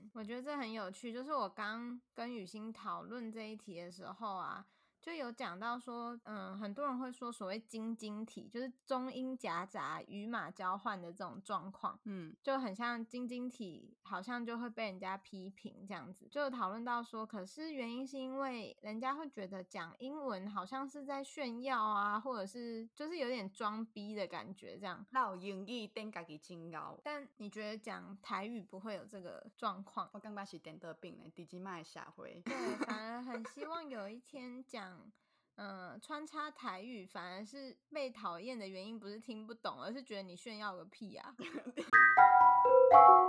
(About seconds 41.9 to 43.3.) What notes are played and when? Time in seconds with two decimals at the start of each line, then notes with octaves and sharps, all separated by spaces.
41.93 D#6 G6 G#6 A#6 B6
42.17 F#5 G5 B5 F6
42.41 B5
42.65 B4 C5
42.91 F5 F#5 G#5 C#6 E6
43.08 F#4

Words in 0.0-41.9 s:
我觉得这很有趣，就是我刚跟雨欣讨论这一题的时候啊，就有讲到说，嗯，很多人会说所谓晶晶体，就是中英夹杂、语码交换的这种状况，嗯，就很像晶晶体，好像就会被人家批评这样子。就讨论到说，可是原因是因为人家会觉得讲英文好像是在炫耀啊，或者是就是有点装逼的感觉这样。老英语等家己真高，但你觉得讲台语不会有这个状况？我感觉是点得病的，第几卖下回。对，反而很希望有一天讲。嗯、呃，穿插台语反而是被讨厌的原因，不是听不懂，而是觉得你炫耀个屁啊！